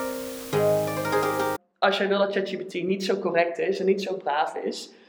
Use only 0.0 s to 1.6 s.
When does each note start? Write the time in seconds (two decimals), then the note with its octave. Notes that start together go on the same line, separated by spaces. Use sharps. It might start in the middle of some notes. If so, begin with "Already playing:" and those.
Already playing: C4 A#4 C5 D5
0.53 G#2 D#3 G#3
0.87 D5
0.96 C5
1.05 A#4
1.12 G#4 C5
1.22 G4 A#4
1.39 G4 A#4